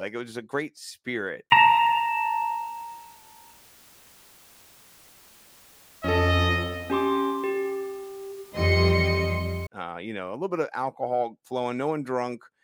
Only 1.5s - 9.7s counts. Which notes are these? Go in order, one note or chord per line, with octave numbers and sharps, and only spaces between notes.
A5 A#5
F2 C#4 A4 D#5
C#4 G4 C6 D6
G4
F2 E3 G3 D#5 C6 C#7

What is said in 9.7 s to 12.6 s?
Uh, you know, a little bit of alcohol flowing, no one drunk,